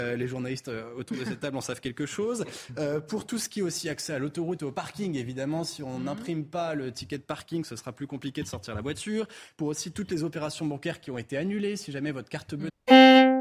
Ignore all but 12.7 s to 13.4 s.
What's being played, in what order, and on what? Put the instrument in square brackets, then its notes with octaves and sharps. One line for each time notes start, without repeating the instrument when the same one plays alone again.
[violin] C4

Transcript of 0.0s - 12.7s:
Euh, les journalistes autour de cette table en savent quelque chose. pour tout ce qui est aussi accès à l'autoroute et au parking, évidemment, si on mm. n'imprime pas le ticket de parking, ce sera plus compliqué de sortir la voiture. Pour aussi toutes les opérations bancaires qui ont été annulées, si jamais votre carte bleue